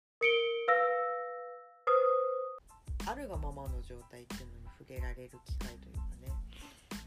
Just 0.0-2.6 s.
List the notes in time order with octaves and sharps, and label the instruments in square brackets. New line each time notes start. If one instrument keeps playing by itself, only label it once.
[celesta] A#4 C#7 D7 G7
B4 F5 E6 A#6
B4 C5 D#6